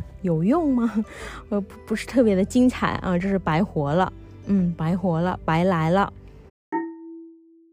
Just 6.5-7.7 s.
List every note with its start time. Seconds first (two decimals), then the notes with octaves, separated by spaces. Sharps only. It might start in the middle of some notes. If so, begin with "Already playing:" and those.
6.72 E4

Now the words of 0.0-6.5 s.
有用吗？呃，不不是特别的精彩啊，这是白活了。嗯，白活了，白来了，